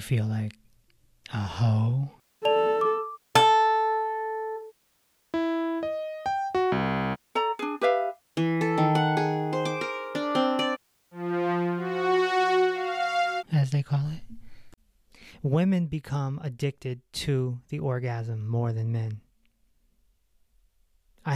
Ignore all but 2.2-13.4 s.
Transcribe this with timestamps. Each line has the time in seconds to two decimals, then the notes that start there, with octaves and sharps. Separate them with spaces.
2.45 A4 D5 A5 F7
2.81 D6
3.35 A4
5.34 E4
5.83 D#5
6.26 G5
6.55 F#4
6.72 C2
7.35 A4 D5 A#5
7.59 D4 G#4
7.81 G4 B4 E5 F5
8.37 E3
8.61 A4
8.78 D#3
8.95 F#5
9.17 G#4
9.53 C5
9.65 D6
9.81 A#4
10.15 D4
10.35 C4
10.59 D5
11.11 F3
11.76 F#4
12.73 F5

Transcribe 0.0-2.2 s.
feel like a hoe,